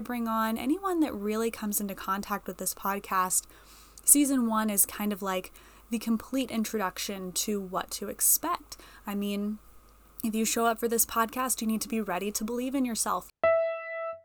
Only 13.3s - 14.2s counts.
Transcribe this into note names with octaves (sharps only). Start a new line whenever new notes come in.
E5